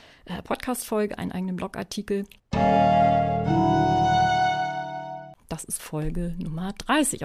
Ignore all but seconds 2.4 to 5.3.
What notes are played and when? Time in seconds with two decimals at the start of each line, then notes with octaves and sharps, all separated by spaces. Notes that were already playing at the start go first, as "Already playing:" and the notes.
2.53 D#1 G3 C#4 A4 D#5 F5
3.46 D3 F#3 E4 E5 F#5 A#5